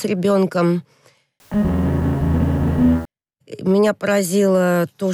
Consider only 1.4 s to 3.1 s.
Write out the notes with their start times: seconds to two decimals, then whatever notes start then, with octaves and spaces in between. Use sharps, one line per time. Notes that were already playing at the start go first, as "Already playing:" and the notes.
1.54 G#3
1.64 E2 F#3
1.84 C#3
2.02 C#3
2.21 E2
2.34 B3
2.40 C#3 A#3
2.60 E2
2.66 A#3
2.78 E2 B3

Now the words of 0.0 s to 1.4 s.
ребенком.